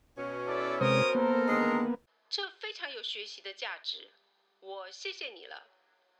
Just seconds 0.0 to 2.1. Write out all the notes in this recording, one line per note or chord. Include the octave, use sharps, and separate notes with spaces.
B2 C#4
E4 A4 D5
C3 G#3 A#4 C5 D#6
A#3 B3 A4 A#4
D3 D#3 G#3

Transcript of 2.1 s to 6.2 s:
这非常有学习的价值，我谢谢你了。